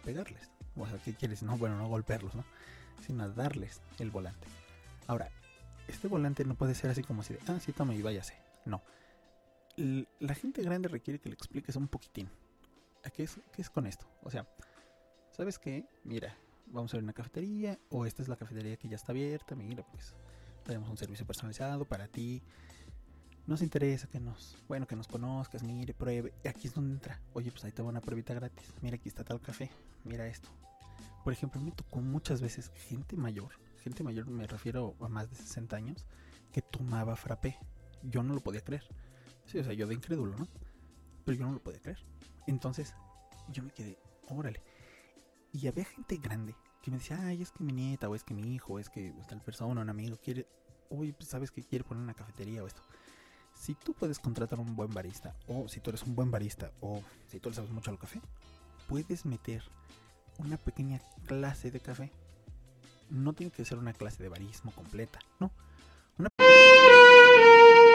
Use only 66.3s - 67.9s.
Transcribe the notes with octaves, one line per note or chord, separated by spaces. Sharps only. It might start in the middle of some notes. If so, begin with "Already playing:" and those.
C5
B4
A#4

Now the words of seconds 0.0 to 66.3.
pegarles. O sea, ¿qué quieres? No, bueno, no golpearlos, ¿no? Sino darles el volante. Ahora, este volante no puede ser así como si de, ah, sí, tome y váyase. No. la gente grande requiere que le expliques un poquitín. ¿A qué es, qué es con esto? O sea, ¿sabes qué? Mira, vamos a ver una cafetería, o esta es la cafetería que ya está abierta, mira, pues tenemos un servicio personalizado para ti. Nos interesa que nos, bueno, que nos conozcas, mire, pruebe. Aquí es donde entra. Oye, pues ahí te va una pruebita gratis. Mira, aquí está tal café. Mira esto. Por ejemplo, me tocó muchas veces gente mayor gente mayor me refiero a más de 60 años, que tomaba frappé. Yo no lo podía creer. Sí, o sea, yo de incrédulo, ¿no? Pero yo no lo podía creer. Entonces, yo me quedé, órale. Y había gente grande que me decía, ay, es que mi nieta, o es que mi hijo, o es que tal persona, un amigo quiere, uy, pues sabes que quiere poner una cafetería o esto. Si tú puedes contratar un buen barista, o si tú eres un buen barista, o si tú le sabes mucho al café, puedes meter una pequeña clase de café. No tiene que ser una clase de barismo completa, no. Una